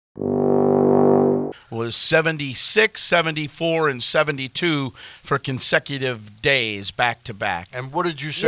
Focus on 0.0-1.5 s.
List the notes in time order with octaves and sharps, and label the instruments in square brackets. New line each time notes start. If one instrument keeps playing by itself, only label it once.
[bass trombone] G1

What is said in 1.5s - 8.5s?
was 76, 74, and 72 for consecutive days back to back. And what did you say?